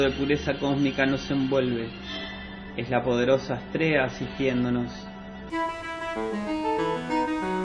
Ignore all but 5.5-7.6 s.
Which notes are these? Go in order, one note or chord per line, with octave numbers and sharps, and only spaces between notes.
E4
E4
E4
E4
A2
G#3
D#4
A4
E3
B3
D#4
D#4
F#3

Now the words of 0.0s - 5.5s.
de pureza cósmica nos envuelve es la poderosa estrella asistiéndonos